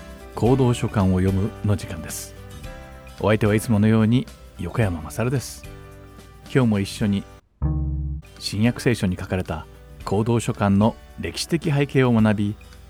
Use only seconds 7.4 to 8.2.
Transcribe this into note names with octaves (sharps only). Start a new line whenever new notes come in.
C#2 D#3